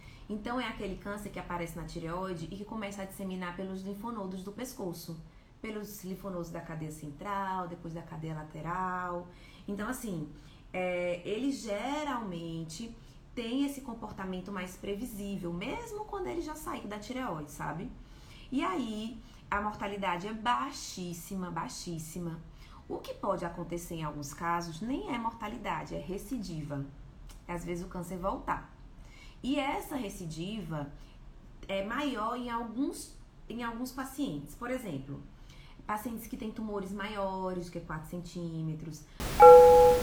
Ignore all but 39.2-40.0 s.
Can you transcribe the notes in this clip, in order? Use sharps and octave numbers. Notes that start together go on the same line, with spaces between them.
B4 G#5